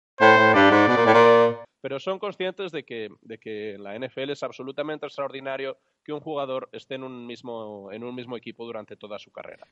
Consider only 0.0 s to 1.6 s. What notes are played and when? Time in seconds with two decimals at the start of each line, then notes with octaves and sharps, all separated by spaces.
0.20 A2 C5
0.37 A2
0.54 G2 D5
0.71 G#2
0.88 B2
0.96 A#2
1.06 A2
1.14 A#2